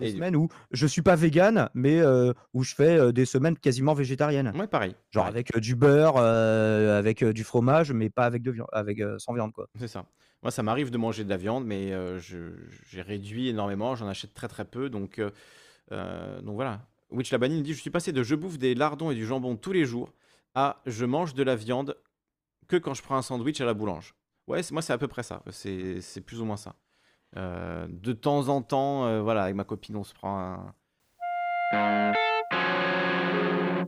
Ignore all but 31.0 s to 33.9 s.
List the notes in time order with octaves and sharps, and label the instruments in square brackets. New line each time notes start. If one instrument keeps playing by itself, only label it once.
[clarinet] F5
[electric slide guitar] G#2
A4
F3 F#3 C#4
[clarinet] G#4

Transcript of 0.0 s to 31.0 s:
Des Et- semaines où je suis pas vegan, mais euh, où je fais euh, des semaines quasiment végétariennes. Ouais, pareil. Genre pareil. avec du beurre, avec du fromage, mais pas avec de viande, avec sans viande quoi. C'est ça. Moi, ça m'arrive de manger de la viande, mais j'ai réduit énormément. J'en achète très très peu. Donc, donc voilà. Witch Labani dit Je suis passé de je bouffe des lardons et du jambon tous les jours à je mange de la viande que quand je prends un sandwich à la boulange. Ouais, c'est- moi, c'est à peu près ça. C'est c'est plus ou moins ça. Euh, de temps en temps, euh, voilà, avec ma copine, on se prend un,